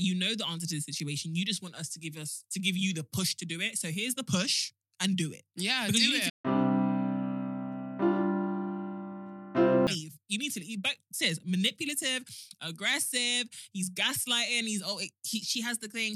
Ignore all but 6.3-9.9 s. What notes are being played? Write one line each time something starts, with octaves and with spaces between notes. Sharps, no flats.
C3 G3 D4
G3 D4 F4
C3 G3 C4 F4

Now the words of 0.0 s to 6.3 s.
You know the answer to the situation. You just want us to give us to give you the push to do it. So here's the push and do it. Yeah, Because you need it.